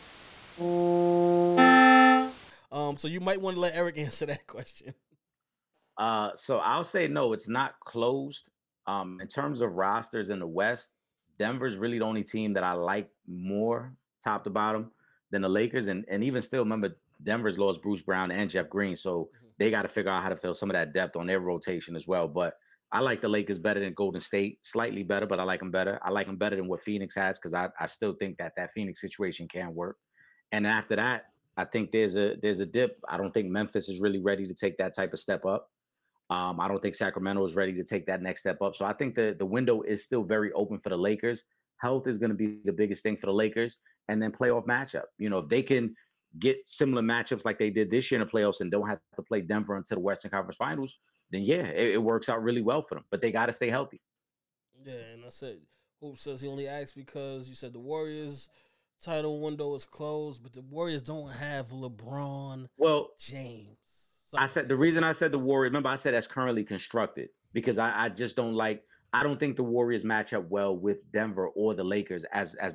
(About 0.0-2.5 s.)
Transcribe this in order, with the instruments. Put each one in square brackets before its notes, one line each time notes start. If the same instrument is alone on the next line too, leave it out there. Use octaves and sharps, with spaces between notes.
[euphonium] F3
[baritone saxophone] C4 [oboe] A4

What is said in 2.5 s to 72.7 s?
Um, so you might want to let Eric answer that question. Uh, so I'll say no, it's not closed. Um, in terms of rosters in the West, Denver's really the only team that I like more, top to bottom, than the Lakers. And and even still, remember Denver's lost Bruce Brown and Jeff Green, so they got to figure out how to fill some of that depth on their rotation as well. But I like the Lakers better than Golden State, slightly better, but I like them better. I like them better than what Phoenix has because I, I still think that that Phoenix situation can work. And after that, I think there's a there's a dip. I don't think Memphis is really ready to take that type of step up. Um, I don't think Sacramento is ready to take that next step up. So I think the the window is still very open for the Lakers. Health is going to be the biggest thing for the Lakers, and then playoff matchup. You know, if they can get similar matchups like they did this year in the playoffs and don't have to play Denver until the Western Conference Finals, then yeah, it, it works out really well for them. But they got to stay healthy. Yeah, and I said Hoop says he only asked because you said the Warriors title window is closed, but the Warriors don't have LeBron Well, James. I said the reason I said the Warriors. Remember, I said that's currently constructed because I, I just don't like. I don't think the Warriors match up well with Denver or the Lakers as as